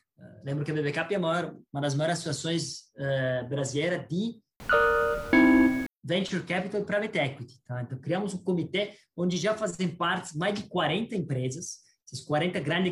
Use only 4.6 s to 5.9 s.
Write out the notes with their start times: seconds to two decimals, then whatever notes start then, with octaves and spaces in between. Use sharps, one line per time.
4.69 A#4 D5 D#6 F6 F#6
5.33 C4 D#4 E4 G#6 C#7